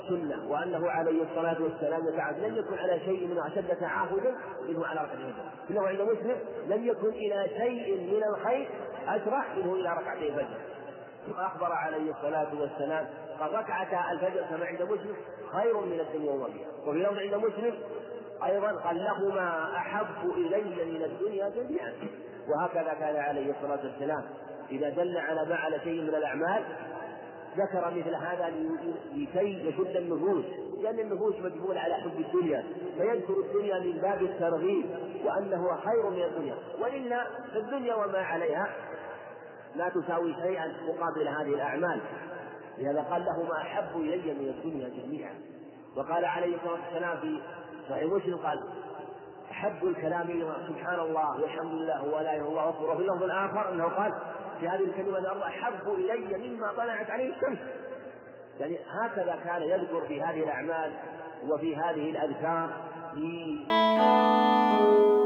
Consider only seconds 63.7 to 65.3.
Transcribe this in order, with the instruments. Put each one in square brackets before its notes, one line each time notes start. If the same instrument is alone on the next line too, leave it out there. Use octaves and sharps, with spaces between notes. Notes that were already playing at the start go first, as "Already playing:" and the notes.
Already playing: [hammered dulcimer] A3 [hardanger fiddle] E4
[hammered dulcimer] B3 [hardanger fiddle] D4
[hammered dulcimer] G#3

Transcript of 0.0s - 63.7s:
السنة وأنه عليه الصلاة والسلام يتعب لم يكن على شيء من أشد تعاهدا منه على ركعة الفجر. إنه عند مسلم لم يكن إلى شيء من الخير أسرع منه إلى ركعتي الفجر. أخبر عليه الصلاة والسلام قال ركعتا الفجر كما عند مسلم خير من الدنيا وما وفي لفظ عند مسلم أيضا قال لهما أحب إلي من الدنيا جميعا. وهكذا كان عليه الصلاة والسلام إذا دل على ما على شيء من الأعمال ذكر مثل هذا لكي يشد النفوس لأن النفوس مجبولة على حب الدنيا فيذكر الدنيا من باب الترغيب وأنه خير من الدنيا. وإلا فالدنيا وما عليها لا تساوي شيئا مقابل هذه الأعمال. لهذا قال له ما أحب إلي من الدنيا جميعا. وقال عليه الصلاة والسلام في صحيح مسلم قال أحب الكلام سبحان الله والحمد لله ولا إله إلا الله وفي الآخر أنه قال في هذه الكلمة الأرض أحب إلي مما طلعت عليه الشمس. يعني هكذا كان يذكر في هذه الأعمال وفي هذه الأذكار